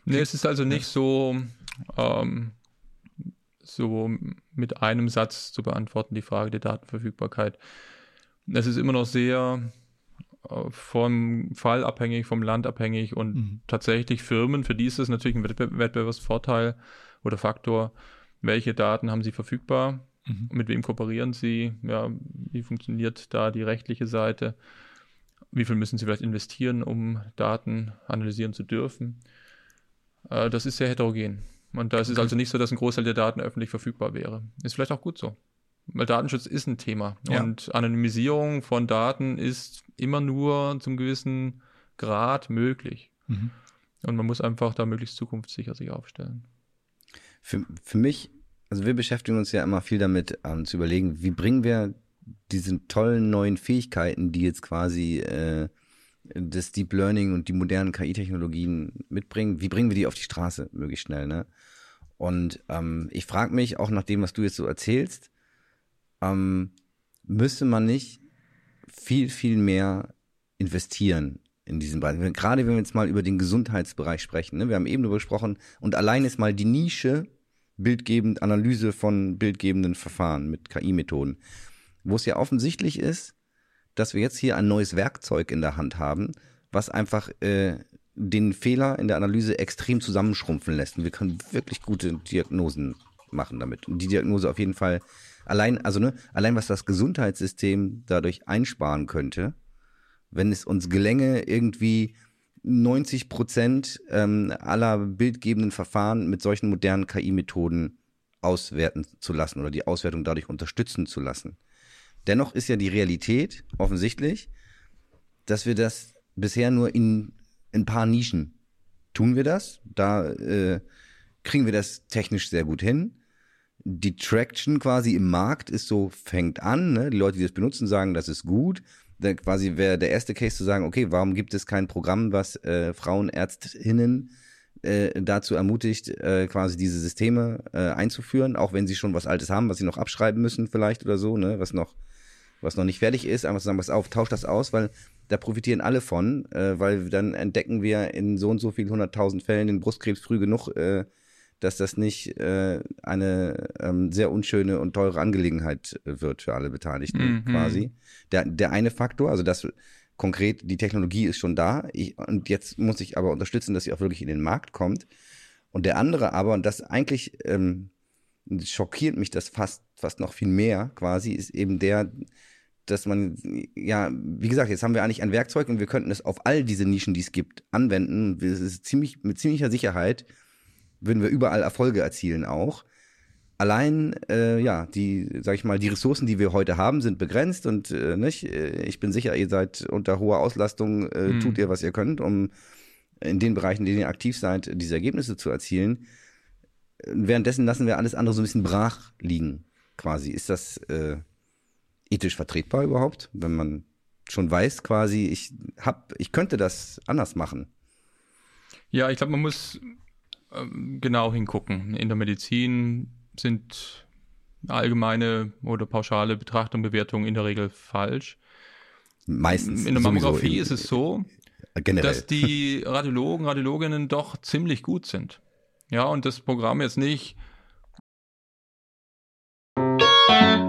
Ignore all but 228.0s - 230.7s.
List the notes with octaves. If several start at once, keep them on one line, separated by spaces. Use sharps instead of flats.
C3
A#4 C#5
A3 F#5
F#2